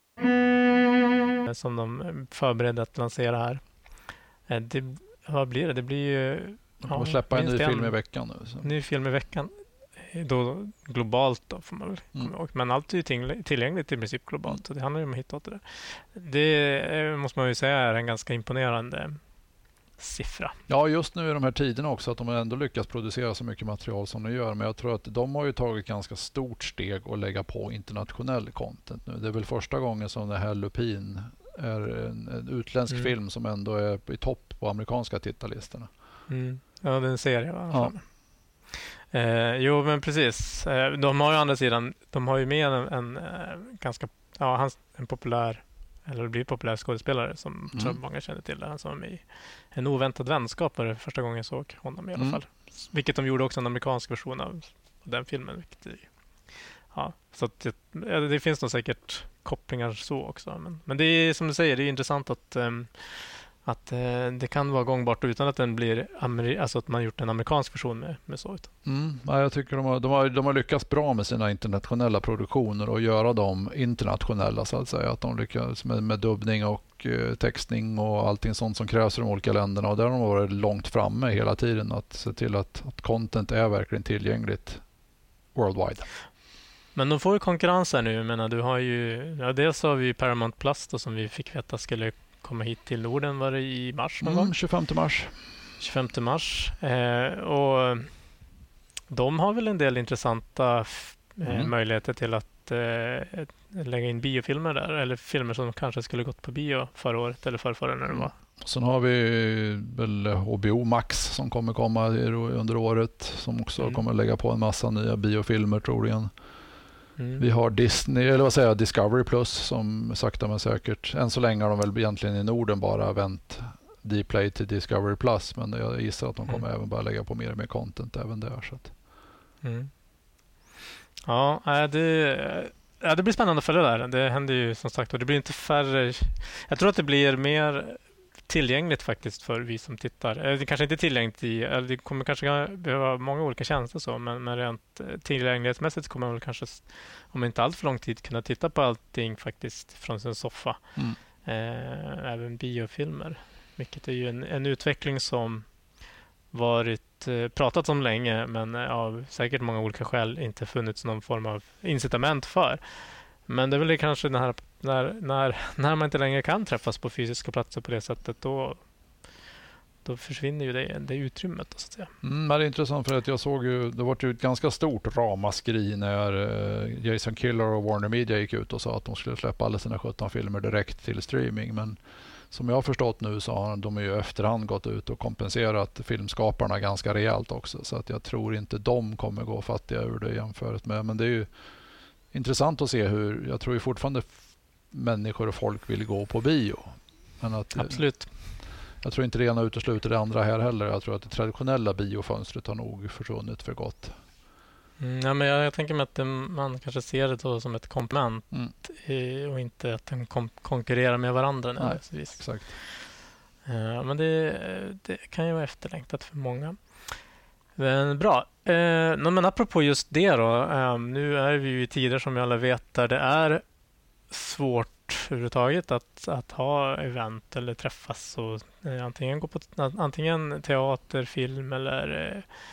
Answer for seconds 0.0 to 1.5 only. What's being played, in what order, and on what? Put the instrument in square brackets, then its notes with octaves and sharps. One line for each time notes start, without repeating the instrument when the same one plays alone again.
[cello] B3